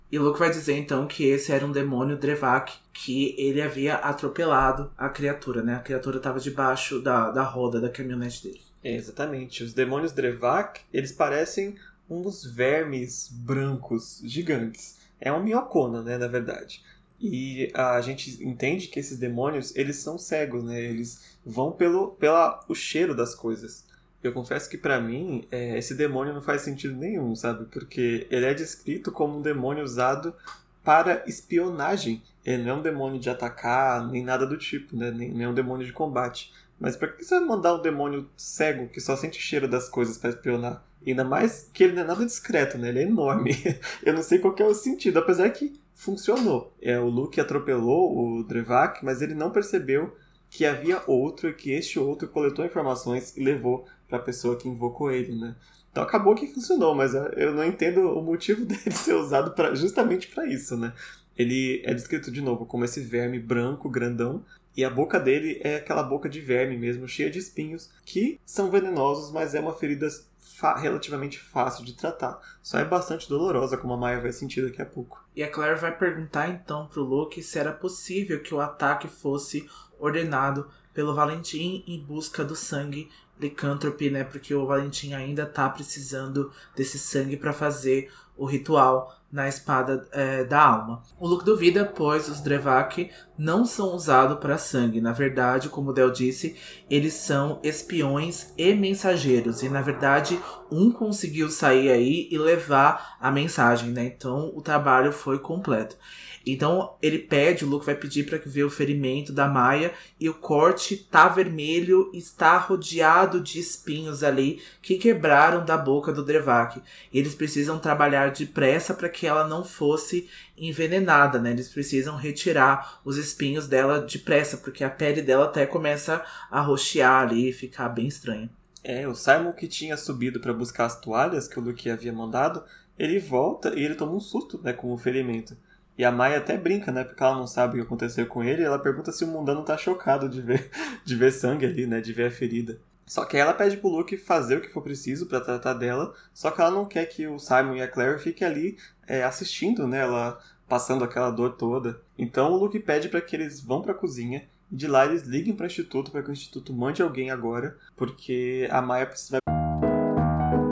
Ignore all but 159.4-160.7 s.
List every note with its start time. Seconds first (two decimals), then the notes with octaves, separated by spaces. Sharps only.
159.47 D#2 F5
159.82 D#3 G#3 B3 E5
160.17 D#2 F5
160.40 F#5
160.52 D#3 G#3 B3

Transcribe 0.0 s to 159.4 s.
E Luke vai dizer então que esse era um demônio Drevak, que ele havia atropelado a criatura, né? A criatura estava debaixo da, da roda da caminhonete dele. É, exatamente. Os demônios Drevak, eles parecem uns vermes brancos gigantes. É uma minhocona, né, na verdade. E a gente entende que esses demônios, eles são cegos, né? Eles vão pelo pela, o cheiro das coisas. Eu confesso que para mim, é, esse demônio não faz sentido nenhum, sabe? Porque ele é descrito como um demônio usado para espionagem. Ele não é um demônio de atacar, nem nada do tipo, né? Nem, nem é um demônio de combate. Mas pra que você vai mandar um demônio cego que só sente cheiro das coisas para espionar? Ainda mais que ele não é nada discreto, né? Ele é enorme. Eu não sei qual é o sentido, apesar que funcionou. É, o Luke atropelou o Drevak, mas ele não percebeu que havia outro e que este outro coletou informações e levou para a pessoa que invocou ele, né? Então acabou que funcionou, mas eu não entendo o motivo dele ser usado pra, justamente para isso, né? Ele é descrito de novo como esse verme branco, grandão, e a boca dele é aquela boca de verme mesmo, cheia de espinhos, que são venenosos, mas é uma ferida relativamente fácil de tratar. Só é bastante dolorosa, como a Maia vai sentir daqui a pouco. E a Claire vai perguntar então pro Luke se era possível que o ataque fosse ordenado pelo Valentim em busca do sangue licântrope, né? Porque o Valentim ainda tá precisando desse sangue para fazer o ritual na espada é, da alma. O Luke duvida, pois os Drevak não são usados para sangue. Na verdade, como o Del disse, eles são espiões e mensageiros. E na verdade, um conseguiu sair aí e levar a mensagem, né? Então o trabalho foi completo. Então ele pede, o Luke vai pedir para ver o ferimento da Maia e o corte tá vermelho, está rodeado de espinhos ali que quebraram da boca do Drevak. Eles precisam trabalhar depressa para que ela não fosse envenenada, né? Eles precisam retirar os espinhos dela depressa, porque a pele dela até começa a roxear ali e ficar bem estranha. É, o Simon que tinha subido para buscar as toalhas que o Luke havia mandado, ele volta e ele toma um susto, né, com o ferimento. E a Maia até brinca, né? Porque ela não sabe o que aconteceu com ele. ela pergunta se o mundano tá chocado de ver, de ver sangue ali, né? De ver a ferida. Só que aí ela pede pro Luke fazer o que for preciso para tratar dela. Só que ela não quer que o Simon e a Claire fiquem ali é, assistindo, né? Ela passando aquela dor toda. Então o Luke pede para que eles vão para a cozinha e de lá eles liguem para o instituto para que o instituto mande alguém agora, porque a Maia vai